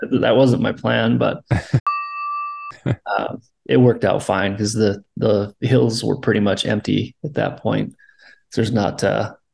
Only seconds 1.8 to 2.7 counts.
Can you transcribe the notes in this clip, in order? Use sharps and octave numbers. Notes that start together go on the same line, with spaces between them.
D6